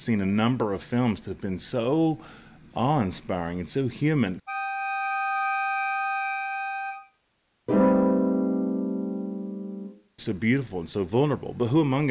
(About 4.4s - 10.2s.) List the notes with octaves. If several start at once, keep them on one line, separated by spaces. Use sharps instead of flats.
G5 D#6
G3 A3 C4 D#4 G4 B4